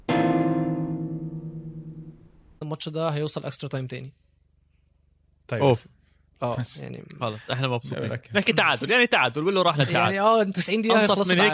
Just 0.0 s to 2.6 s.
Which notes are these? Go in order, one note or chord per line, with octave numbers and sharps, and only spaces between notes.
A#2 D#3 E3 C4 D4 F4